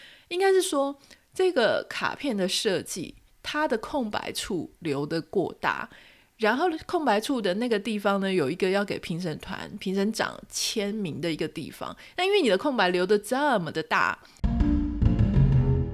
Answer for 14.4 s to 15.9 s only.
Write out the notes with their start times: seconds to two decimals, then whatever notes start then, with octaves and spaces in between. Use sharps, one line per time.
14.44 A#3
14.60 D4
15.02 A2 F3
15.19 G3
15.34 E1 C3
15.52 E2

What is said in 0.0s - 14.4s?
应该是说这个卡片的设计，它的空白处留得过大，然后空白处的那个地方呢，有一个要给评审团评审长签名的一个地方，那因为你的空白留得这么的大，